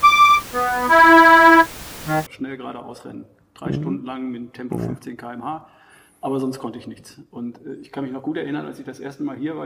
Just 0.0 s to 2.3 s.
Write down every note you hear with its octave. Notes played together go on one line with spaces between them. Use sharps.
D6
B3
E4
D#3